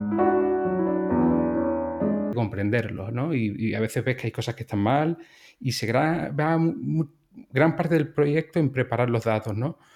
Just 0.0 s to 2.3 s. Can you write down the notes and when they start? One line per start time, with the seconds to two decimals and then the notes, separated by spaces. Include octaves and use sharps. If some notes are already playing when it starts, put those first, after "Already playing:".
Already playing: G#2 D4
0.11 E4
0.18 D4 F#4
0.41 D4
0.65 F#3
0.79 E4
0.87 D4
1.09 E2 D4
1.20 E4
1.31 D4
1.55 C#4 E4
2.00 G#3 D4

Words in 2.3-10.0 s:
comprenderlos, ¿no? Y, a veces ves que hay cosas que están mal y se va gran parte del proyecto en preparar los datos, ¿no?